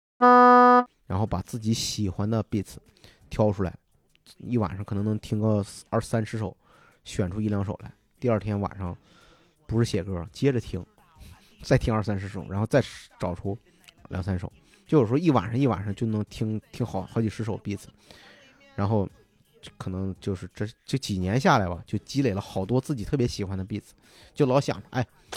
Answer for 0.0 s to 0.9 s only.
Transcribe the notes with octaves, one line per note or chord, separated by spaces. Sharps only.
B3